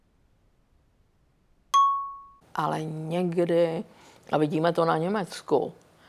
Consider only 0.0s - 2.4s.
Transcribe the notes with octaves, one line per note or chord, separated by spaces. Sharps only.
C#6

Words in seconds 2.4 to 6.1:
Ale někdy, a vidíme to na Německu,